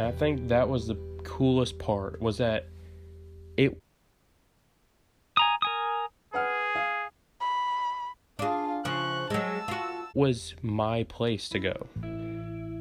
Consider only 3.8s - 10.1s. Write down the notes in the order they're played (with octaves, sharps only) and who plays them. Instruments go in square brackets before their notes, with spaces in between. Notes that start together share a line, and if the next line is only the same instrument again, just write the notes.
[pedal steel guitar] G#5 A#5 D#6
A#4 G#5 D#6
[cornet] G#4 [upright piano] B4 F#5 F6
[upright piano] F5
[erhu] B5
[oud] D4 G#4 [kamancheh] F4 F5
[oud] C#3 F3 [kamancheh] C#6 F#6
[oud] F#3 G#3 [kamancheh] A5 E6
[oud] F4 F#4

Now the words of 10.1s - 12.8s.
was my place to go.